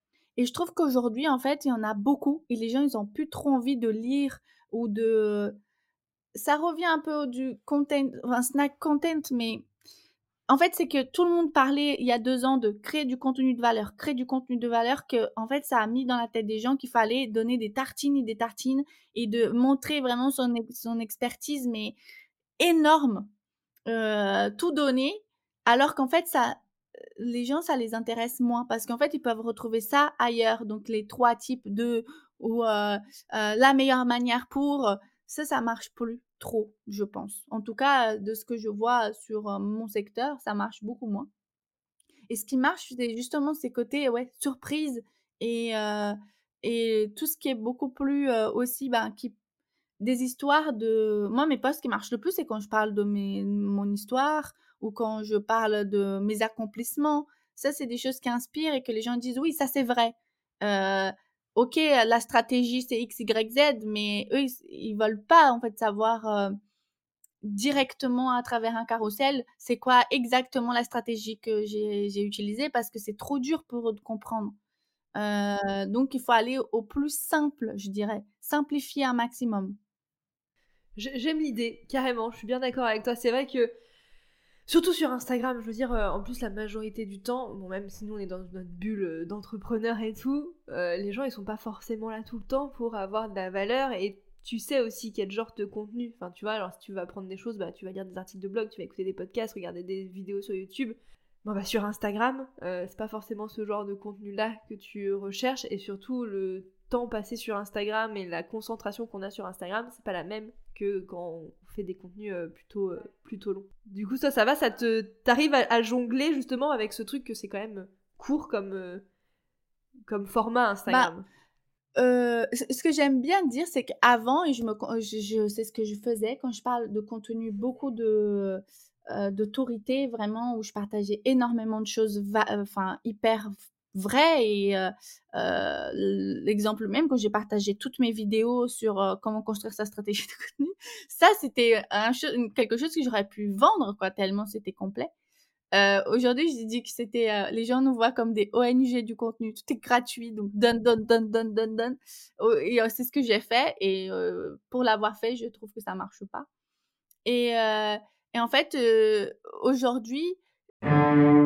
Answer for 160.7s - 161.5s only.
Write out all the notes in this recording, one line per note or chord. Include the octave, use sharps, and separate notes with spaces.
D3